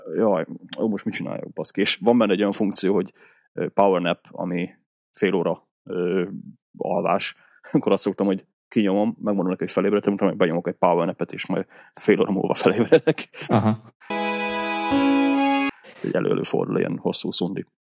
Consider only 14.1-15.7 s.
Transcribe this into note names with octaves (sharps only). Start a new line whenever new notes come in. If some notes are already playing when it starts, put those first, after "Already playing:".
Already playing: G#3 E4 B4 G#5
C#4
G#4 C#5 G#5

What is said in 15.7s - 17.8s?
Egy elő fordul ilyen hosszú szundi.